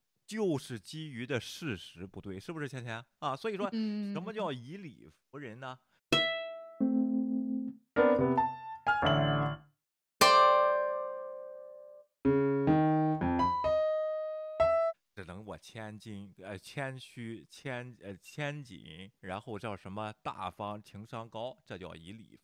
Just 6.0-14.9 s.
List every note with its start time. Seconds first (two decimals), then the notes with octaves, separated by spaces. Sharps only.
6.13 E5
6.81 A3 C4
7.96 B3 C4 D4 A#4
8.18 C3 B3
8.37 A5
8.87 G#5 F6
9.02 A1 D3 E5 F#7
10.21 C5 D5 G5
12.25 C#3
12.67 D#3
13.21 F2
13.39 B5
13.64 D#5
14.60 E5